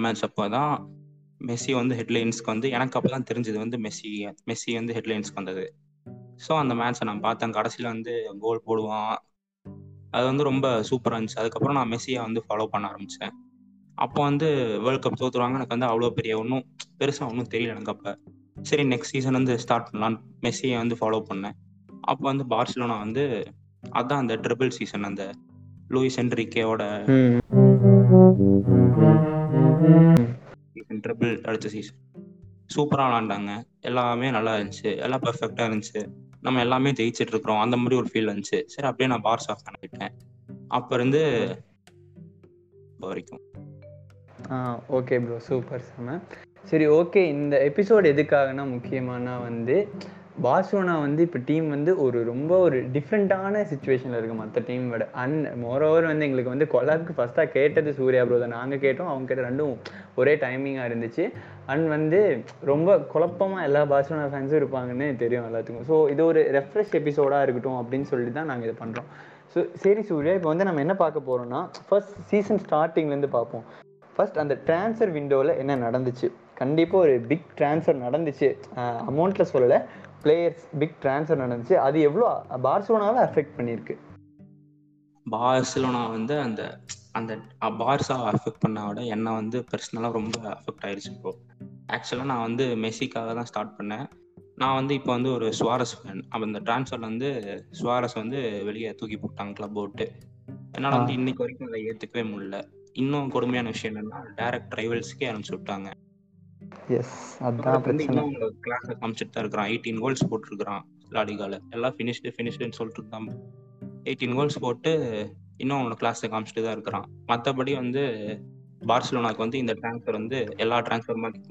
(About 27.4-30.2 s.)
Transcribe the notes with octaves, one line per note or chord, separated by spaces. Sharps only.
C3 G3
B2 G3
F#3
G2
F#2 B2
A2 D#3
D#3
C3 D#3
D#3 E3